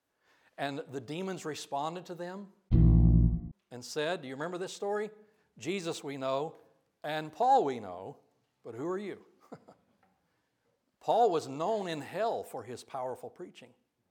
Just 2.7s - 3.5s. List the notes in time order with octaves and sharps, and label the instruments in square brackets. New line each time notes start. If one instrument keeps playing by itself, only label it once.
[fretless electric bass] D#1 A#1 D#2 E3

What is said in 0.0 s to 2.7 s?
And the demons responded to them